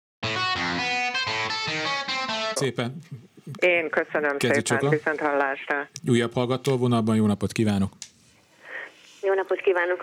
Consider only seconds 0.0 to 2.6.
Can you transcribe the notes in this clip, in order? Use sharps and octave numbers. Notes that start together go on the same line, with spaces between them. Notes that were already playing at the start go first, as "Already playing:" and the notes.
A2
F#4
F2
B3
C5
A2
A4
D#3
C#4
C4
A3